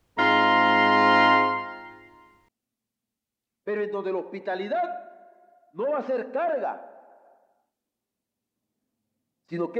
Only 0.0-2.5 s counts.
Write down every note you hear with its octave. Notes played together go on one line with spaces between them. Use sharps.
G#2 G#3 C4 F4 A#5 C6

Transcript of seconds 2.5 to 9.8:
Pero en donde la hospitalidad no va a ser carga, sino que